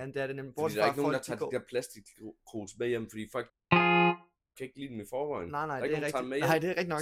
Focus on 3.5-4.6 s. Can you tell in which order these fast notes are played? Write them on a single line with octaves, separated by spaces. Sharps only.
F3 G#4 F4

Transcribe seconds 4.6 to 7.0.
kan ikke lide dem i forvejen. Nej, nej, der er det ikke er rigtigt. med hjem. Nej, det er rigtigt nok.